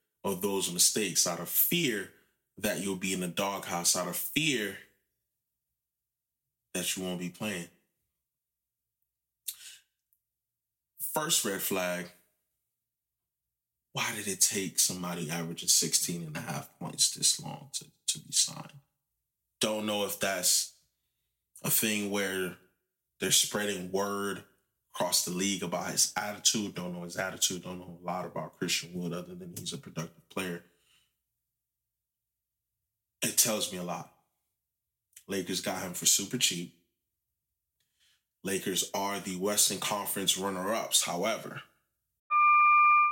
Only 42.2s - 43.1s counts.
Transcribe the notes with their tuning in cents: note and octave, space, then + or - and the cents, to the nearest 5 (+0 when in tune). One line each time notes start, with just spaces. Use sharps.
D6 +30